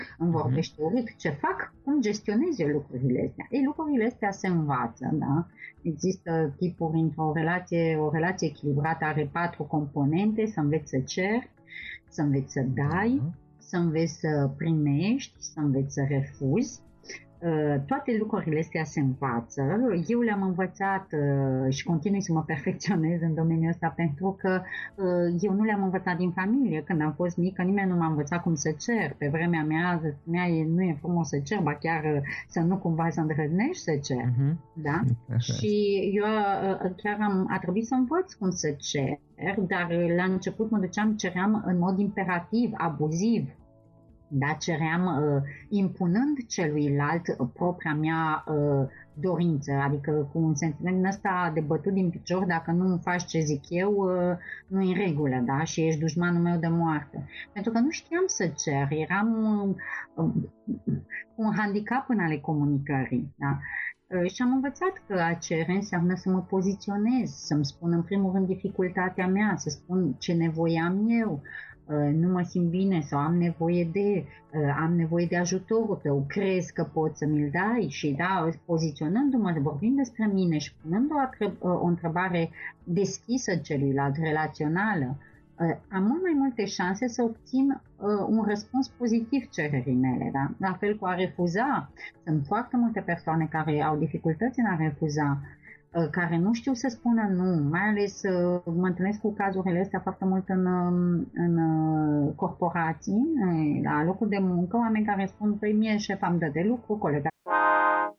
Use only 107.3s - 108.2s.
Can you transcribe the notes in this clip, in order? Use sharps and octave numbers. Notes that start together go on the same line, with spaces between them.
F3 G#3 D#4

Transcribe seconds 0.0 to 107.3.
îmi mhm. vorbește urât, ce fac, cum gestionez eu lucrurile astea. Ei, lucrurile astea se învață, da? Există tipuri într-o relație, o relație echilibrată are patru componente, să înveți să cer, să înveți să dai, uh-huh. să înveți să primești, să înveți să refuzi Uh, toate lucrurile astea se învață. Eu le-am învățat uh, și continui să mă perfecționez în domeniul ăsta pentru că uh, eu nu le-am învățat din familie. Când am fost mică, nimeni nu m-a învățat cum să cer. Pe vremea mea, spunea, nu e frumos să cer, ba chiar să nu cumva să îndrăznești să cer. Uh-huh. Da? Așa. Și eu chiar am, a trebuit să învăț cum să cer, dar la început mă duceam, ceream în mod imperativ, abuziv da, ceream uh, impunând celuilalt uh, propria mea uh, dorință, adică cu un sentiment ăsta de bătut din picior, dacă nu faci ce zic eu, uh, nu e în regulă, da, și ești dușmanul meu de moarte. Pentru că nu știam să cer, eram uh, cu un handicap în ale comunicării, da. Uh, și am învățat că a cere înseamnă să mă poziționez, să-mi spun în primul rând dificultatea mea, să spun ce nevoie am eu, Uh, nu mă simt bine sau am nevoie de, uh, am nevoie de ajutorul tău, crezi că poți să mi-l dai și da, poziționându-mă, vorbind despre mine și punând o, uh, o întrebare deschisă celuilalt, relațională, am mult mai multe șanse să obțin un răspuns pozitiv cererii mele. Da? La fel cu a refuza. Sunt foarte multe persoane care au dificultăți în a refuza Uh, care nu știu să spună nu, mai ales uh, mă întâlnesc cu cazurile astea foarte mult în, um, în uh, corporații, la locul de muncă, oameni care spun, păi mie șef am dă de lucru, colega